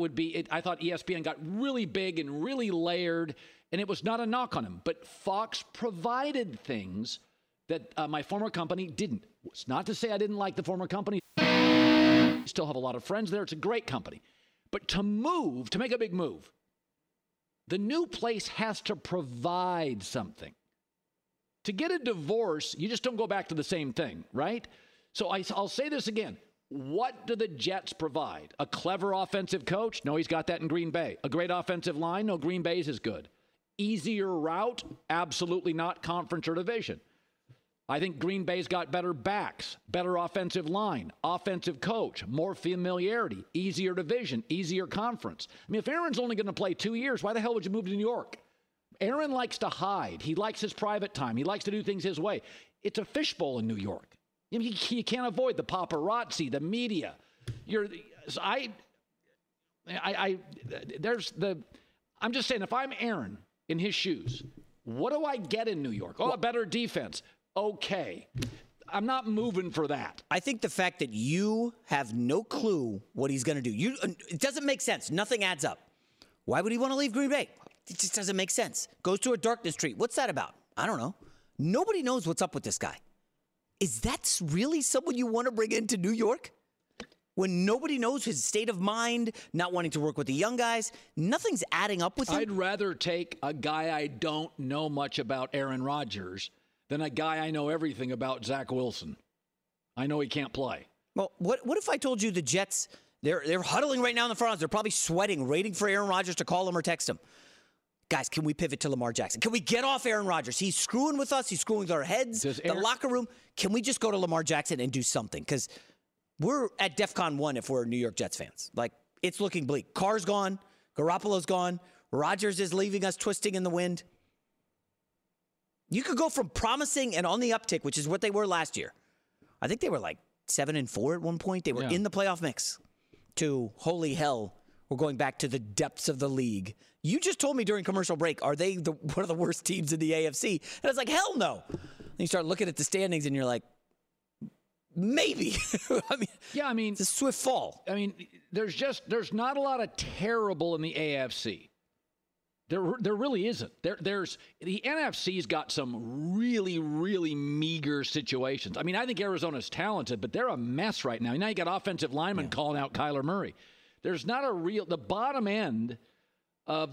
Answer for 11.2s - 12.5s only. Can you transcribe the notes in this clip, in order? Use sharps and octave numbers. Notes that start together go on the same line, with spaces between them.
B3 D#4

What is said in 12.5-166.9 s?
Still have a lot of friends there. It's a great company. But to move, to make a big move, the new place has to provide something. To get a divorce, you just don't go back to the same thing, right? So I, will say this again. What do the Jets provide? A clever offensive coach? No, he's got that in Green Bay. A great offensive line? No, Green Bay's is good. Easier route? Absolutely not conference or division. I think Green Bay's got better backs, better offensive line, offensive coach, more familiarity, easier division, easier conference. I mean, if Aaron's only going to play two years, why the hell would you move to New York? Aaron likes to hide. He likes his private time. He likes to do things his way. It's a fishbowl in New York. You, you can't avoid the paparazzi, the media. You're, I, I, I, there's the, I'm just saying, if I'm Aaron in his shoes, what do I get in New York? Oh, a better defense. Okay. I'm not moving for that. I think the fact that you have no clue what he's going to do, you, it doesn't make sense. Nothing adds up. Why would he want to leave Green Bay? It just doesn't make sense. Goes to a darkness retreat. What's that about? I don't know. Nobody knows what's up with this guy is that really someone you want to bring into New York? When nobody knows his state of mind, not wanting to work with the young guys, nothing's adding up with him. I'd rather take a guy I don't know much about, Aaron Rodgers, than a guy I know everything about, Zach Wilson. I know he can't play. Well, what what if I told you the Jets they're they're huddling right now in the front. They're probably sweating, waiting for Aaron Rodgers to call them or text him. Guys, can we pivot to Lamar Jackson? Can we get off Aaron Rodgers? He's screwing with us. He's screwing with our heads. Does the Aaron- locker room. Can we just go to Lamar Jackson and do something? Because we're at DEFCON one if we're New York Jets fans. Like it's looking bleak. Carr's gone. Garoppolo's gone. Rodgers is leaving us twisting in the wind. You could go from promising and on the uptick, which is what they were last year. I think they were like seven and four at one point. They were Yeah. in the playoff mix. To holy hell, we're going back to the depths of the league. You just told me during commercial break, are they the, one of the worst teams in the AFC? And I was like, hell no. And you start looking at the standings, and you're like, maybe. I mean, Yeah, I mean, it's a swift fall. I mean, there's just there's not a lot of terrible in the AFC. There, there really isn't. There, there's the NFC's got some really, really meager situations. I mean, I think Arizona's talented, but they're a mess right now. Now you got offensive linemen calling out Kyler Murray. There's not a real. The bottom end of